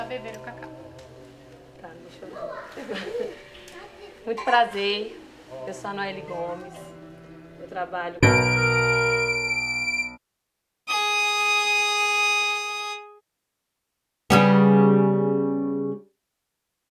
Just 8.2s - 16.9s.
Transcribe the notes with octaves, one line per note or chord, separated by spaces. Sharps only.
B1 B2 B3 A#4 D7
G#4 D#6
C#3 G3 B3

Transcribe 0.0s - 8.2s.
a beber o cacau. Tá, deixa eu Muito prazer, eu sou a Noelle Gomes, eu trabalho